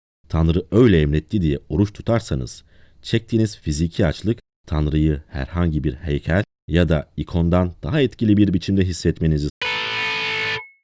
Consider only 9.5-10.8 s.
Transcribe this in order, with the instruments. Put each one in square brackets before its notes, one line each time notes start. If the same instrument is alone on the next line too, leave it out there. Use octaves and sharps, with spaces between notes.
[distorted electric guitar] A4 B4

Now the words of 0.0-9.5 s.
Tanrı öyle emretti diye oruç tutarsanız çektiğiniz fiziki açlık Tanrı'yı herhangi bir heykel ya da ikondan daha etkili bir biçimde hissetmenizi